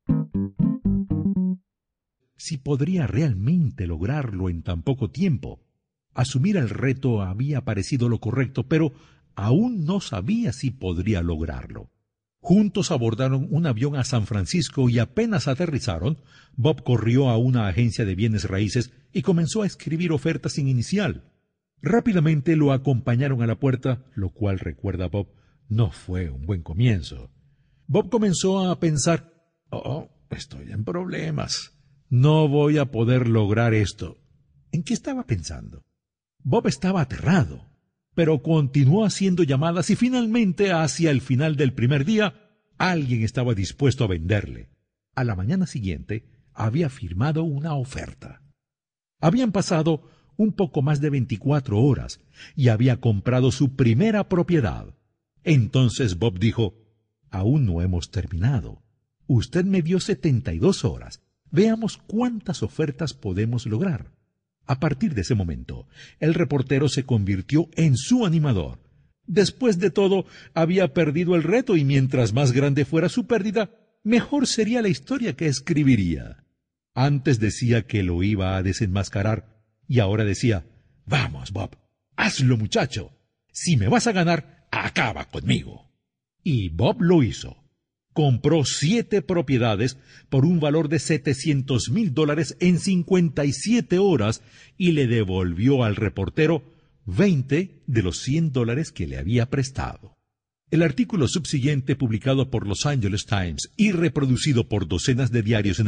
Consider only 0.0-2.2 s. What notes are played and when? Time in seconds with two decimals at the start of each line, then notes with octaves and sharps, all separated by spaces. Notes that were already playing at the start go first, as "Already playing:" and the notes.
0.09 D#3 A3 C4
0.34 G2 G3
0.59 D#3 F#3 A3 C4
0.85 G1 G3
1.10 G2 D#3
1.25 G3
1.36 F#3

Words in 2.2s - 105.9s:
si podría realmente lograrlo en tan poco tiempo. Asumir el reto había parecido lo correcto, pero aún no sabía si podría lograrlo. Juntos abordaron un avión a San Francisco y apenas aterrizaron, Bob corrió a una agencia de bienes raíces y comenzó a escribir ofertas sin inicial. Rápidamente lo acompañaron a la puerta, lo cual recuerda Bob no fue un buen comienzo. Bob comenzó a pensar, oh, estoy en problemas. No voy a poder lograr esto. ¿En qué estaba pensando? Bob estaba aterrado, pero continuó haciendo llamadas y finalmente, hacia el final del primer día, alguien estaba dispuesto a venderle. A la mañana siguiente había firmado una oferta. Habían pasado un poco más de veinticuatro horas y había comprado su primera propiedad. Entonces Bob dijo Aún no hemos terminado. Usted me dio setenta y dos horas. Veamos cuántas ofertas podemos lograr. A partir de ese momento, el reportero se convirtió en su animador. Después de todo, había perdido el reto y mientras más grande fuera su pérdida, mejor sería la historia que escribiría. Antes decía que lo iba a desenmascarar y ahora decía, Vamos, Bob, hazlo muchacho. Si me vas a ganar, acaba conmigo. Y Bob lo hizo compró siete propiedades por un valor de setecientos mil dólares en cincuenta y siete horas y le devolvió al reportero veinte de los cien dólares que le había prestado. El artículo subsiguiente, publicado por Los Angeles Times y reproducido por docenas de diarios en